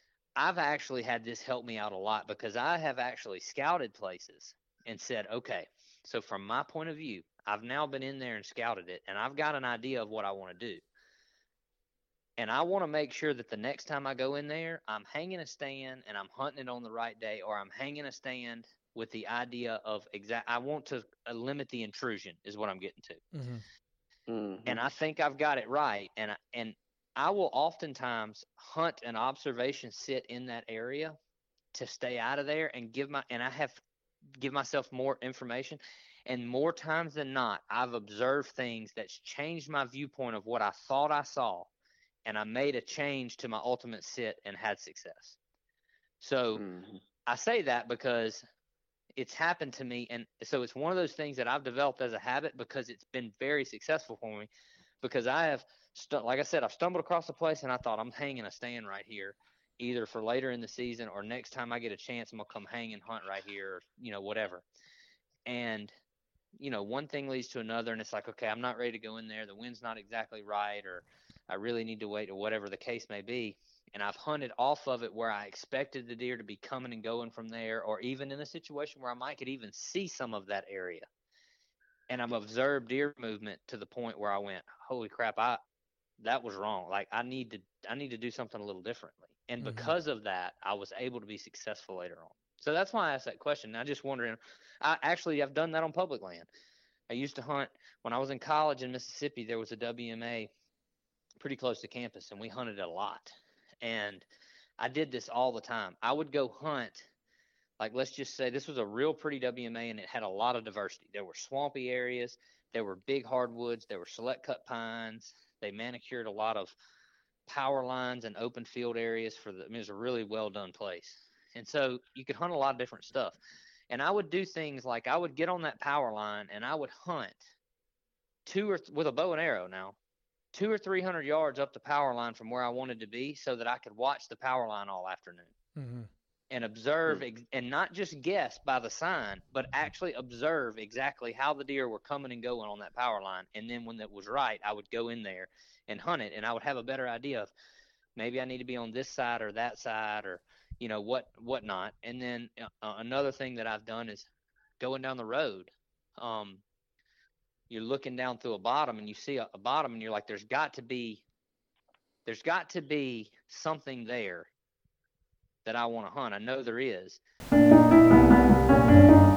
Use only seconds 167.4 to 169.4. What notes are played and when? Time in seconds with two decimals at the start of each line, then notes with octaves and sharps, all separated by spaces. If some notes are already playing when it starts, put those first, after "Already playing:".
167.52 A#2 D4
167.71 A#2 D#4
167.91 A#2 E4
168.10 C2 B3
168.30 C2 B3
168.49 C2
168.69 A#2 C#4
168.88 G1 D4
169.08 G1 D#4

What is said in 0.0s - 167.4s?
I've actually had this help me out a lot because I have actually scouted places and said, okay, so from my point of view, I've now been in there and scouted it, and I've got an idea of what I want to do. And I want to make sure that the next time I go in there, I'm hanging a stand and I'm hunting it on the right day, or I'm hanging a stand with the idea of exact. I want to uh, limit the intrusion, is what I'm getting to hmm hmm and I think I've got it right. And I, and I will oftentimes hunt an observation sit in that area to stay out of there and give my and I have give myself more information. And more times than not, I've observed things that's changed my viewpoint of what I thought I saw, and I made a change to my ultimate sit and had success. So. hmm I say that because it's happened to me and so it's one of those things that I've developed as a habit because it's been very successful for me because I have like I said I've stumbled across a place and I thought I'm hanging a stand right here either for later in the season or next time I get a chance I'm to come hang and hunt right here or you know whatever. And you know one thing leads to another and it's like okay I'm not ready to go in there the wind's not exactly right or I really need to wait or whatever the case may be and I've hunted off of it where I expected the deer to be coming and going from there, or even in a situation where I might could even see some of that area. And I've observed deer movement to the point where I went, "Holy crap! I that was wrong. Like I need to I need to do something a little differently." And Mhm. because of that, I was able to be successful later on. So that's why I asked that question. I'm just wondering. I actually I've done that on public land. I used to hunt when I was in college in Mississippi. There was a WMA pretty close to campus, and we hunted a lot and I did this all the time. I would go hunt, like let's just say this was a real pretty WMA and it had a lot of diversity. There were swampy areas, there were big hardwoods, there were select cut pines. They manicured a lot of power lines and open field areas for the. I mean, it was a really well done place, and so you could hunt a lot of different stuff. And I would do things like I would get on that power line and I would hunt two or th- with a bow and arrow now two or three hundred yards up the power line from where I wanted to be so that I could watch the power line all afternoon hmm and observe ex- and not just guess by the sign, but actually observe exactly how the deer were coming and going on that power line. And then when that was right, I would go in there and hunt it and I would have a better idea of maybe I need to be on this side or that side or, you know, what, whatnot. And then uh, another thing that I've done is going down the road. Um, you're looking down through a bottom and you see a, a bottom and you're like, there's got to be, there's got to be something there that I want to hunt. I know there is,